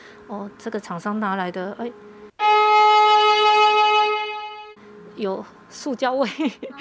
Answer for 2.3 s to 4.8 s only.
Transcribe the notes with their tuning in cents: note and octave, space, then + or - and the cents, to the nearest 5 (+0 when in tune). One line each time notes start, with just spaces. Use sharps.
G#4 +35